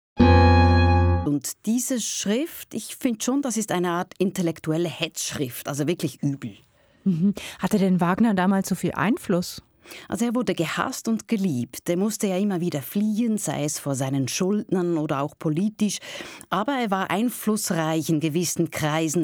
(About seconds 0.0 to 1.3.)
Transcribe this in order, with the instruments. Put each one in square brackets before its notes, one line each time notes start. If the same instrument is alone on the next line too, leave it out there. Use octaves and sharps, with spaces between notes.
[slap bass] F2 [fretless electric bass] B3 [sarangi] G#5